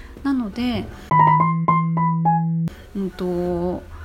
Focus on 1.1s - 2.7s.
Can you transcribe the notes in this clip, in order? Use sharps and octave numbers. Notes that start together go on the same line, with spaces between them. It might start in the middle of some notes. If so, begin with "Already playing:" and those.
D#3 B5
A#5
B5
E3 C6
E3 C6
B5
G#5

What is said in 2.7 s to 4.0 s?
うんと、